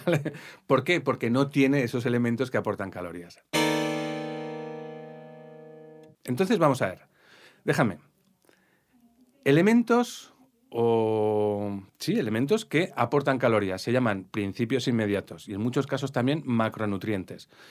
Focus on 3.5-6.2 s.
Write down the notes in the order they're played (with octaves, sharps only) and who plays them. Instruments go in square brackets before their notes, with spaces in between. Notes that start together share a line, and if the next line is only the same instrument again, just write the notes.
[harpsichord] D#3 A#3 B3 D#4 A4 D5